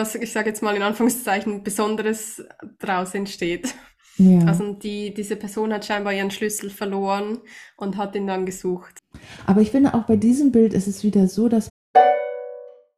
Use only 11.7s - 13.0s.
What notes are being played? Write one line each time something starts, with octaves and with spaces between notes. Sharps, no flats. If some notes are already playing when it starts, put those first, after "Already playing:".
B4 C#5 D5 F#5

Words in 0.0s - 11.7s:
was, ich sage jetzt mal in Anführungszeichen, Besonderes daraus entsteht. Ja. Also die, diese Person hat scheinbar ihren Schlüssel verloren und hat ihn dann gesucht. Aber ich finde auch bei diesem Bild ist es wieder so, dass